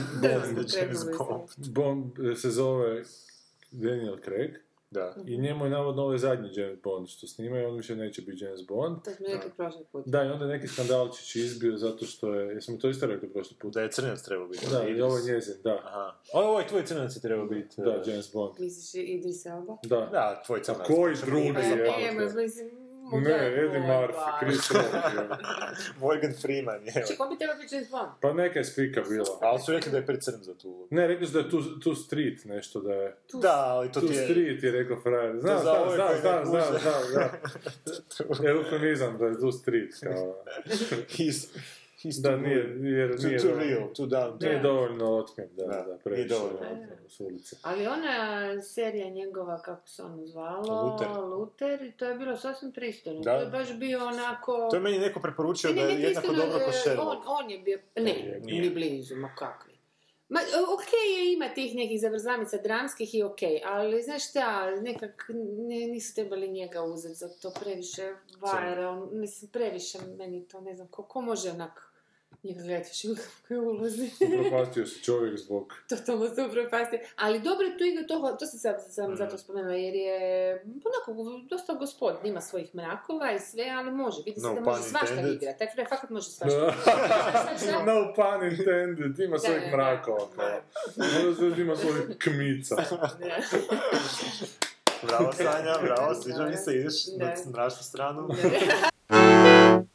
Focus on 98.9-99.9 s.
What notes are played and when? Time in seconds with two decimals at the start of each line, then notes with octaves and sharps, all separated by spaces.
99.12 A2 F#3 A4
99.43 B4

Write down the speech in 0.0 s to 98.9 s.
Da, James Bond. Bond e, se zove Daniel Craig. Da. I njemu je navodno ovaj zadnji James Bond što snima i on više neće biti James Bond. To smo rekli prošli put. Da, i onda je neki skandalčić izbio zato što je, jesmo to isto rekli prošli put? Da je crnac trebao biti. Da, i ovo je njezin, da. Aha. A ovo je tvoj crnac je trebao biti. Da, e, James Bond. Misliš Idris Elba? Da. Da, tvoj A crnac. koji Što drugi. Ne, ma, mislim... Ne, Eddie Murphy, Chris Rock. Morgan Freeman, je. Čekaj, on bi trebao biti James Bond. Pa neka je spika bila. Ali su rekli da je precrn za tu ulogu. Ne, rekli su da je tu, tu street nešto da je. Da, ali to Tu ti je... street je rekao frajer. Znam, znam, znam, znam, ne znam, znam, znam. Eufemizam da je tu street, kao... he's Da, too nije, jer Too, nije too dovoljno- real, too down. Nije dovoljno otkmet, da, Da, da, nije previše dovoljno. ono, s ulice. Ali ona serija njegova, kako se ono zvalo, Luter. Luter, i to je bilo sasvim pristojno. Da. To je baš bio onako... To je meni neko preporučio Ne, da ne, je ne, jednako dobro ko e, Sherlock. On, on je bio, ne, Nije. ni blizu, ma kakvi. Ma, e, okej je ima tih nekih zavrzlamica dramskih i okej, ali znaš šta, nekak ne, nisu trebali njega uzeti za to previše vajera, mislim, previše meni to, ne znam, ko, ko može onak njega gledati više kako je ulozi. Propastio se čovjek zbog... Totalno se upropasti. Ali dobro je tu igra toho, to sam, sad, sam zato spomenula, jer je onako dosta gospodin, ima svojih mrakova i sve, ali može, vidi se No da može svašta intended. igrati. Taj fraj fakat može svašta igrati. no pun intended, ima svojih da, da. mrakova. Možda ima svojih kmica. Bravo Sanja, bravo, sviđa mi se, ideš na mračnu stranu.